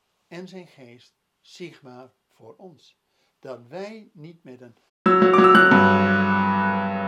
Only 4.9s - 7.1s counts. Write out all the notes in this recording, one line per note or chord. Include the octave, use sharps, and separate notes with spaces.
F#3 E6
F#3
F#3 D6
E6
F#3 F#6
G2